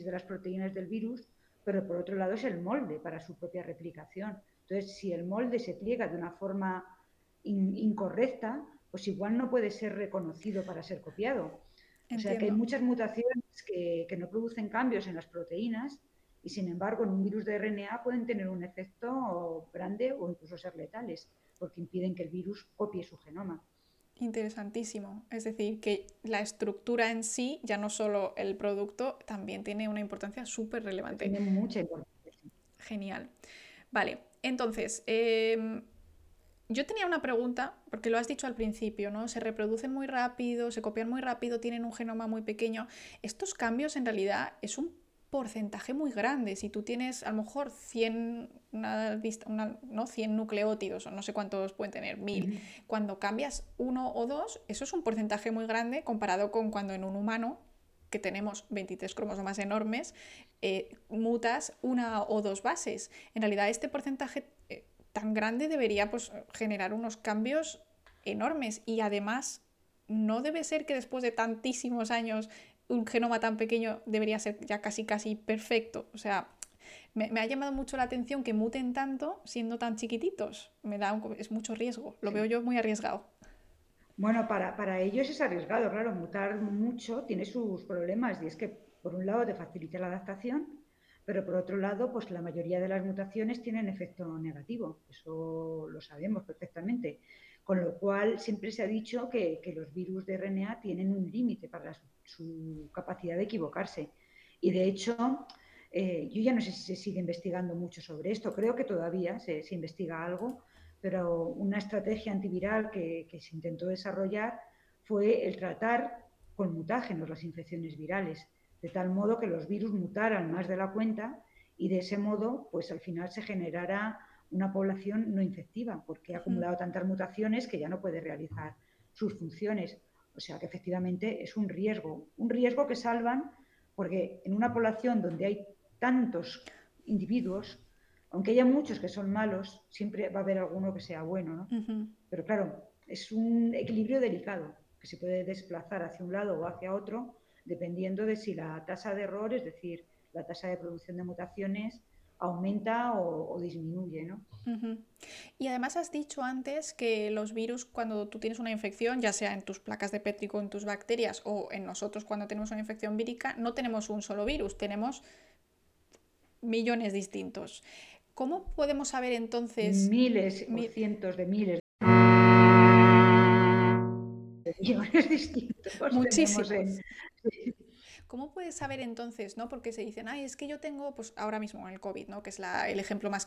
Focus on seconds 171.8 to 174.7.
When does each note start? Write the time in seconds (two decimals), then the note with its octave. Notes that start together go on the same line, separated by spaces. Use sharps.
172.03 A#2 F#3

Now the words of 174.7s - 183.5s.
de millones distintos. Muchísimos. ¿Cómo puedes saber entonces, no? Porque se dicen, ay, es que yo tengo, pues ahora mismo el COVID, ¿no? Que es el ejemplo más